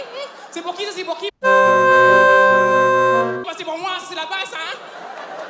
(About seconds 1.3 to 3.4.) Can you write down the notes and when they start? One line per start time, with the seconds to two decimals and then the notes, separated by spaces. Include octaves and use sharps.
1.43 G3 C5
1.65 B2
1.87 B2
2.07 G3
2.28 G3
2.49 B2
2.71 B2
2.92 B2
3.12 A#3